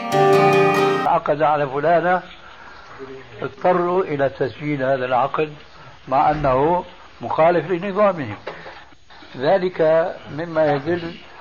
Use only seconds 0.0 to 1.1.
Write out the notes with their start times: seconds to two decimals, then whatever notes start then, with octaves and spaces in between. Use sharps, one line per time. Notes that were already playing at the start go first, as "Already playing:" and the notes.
Already playing: G3 A#3 C4
0.11 D3 G4
0.33 F3 G#3
0.53 F3 G4
0.74 C4 D#4 A#4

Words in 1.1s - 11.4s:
عقد على فلانة اضطروا إلى تسجيل هذا العقد مع أنه مخالف لنظامهم. ذلك مما يدل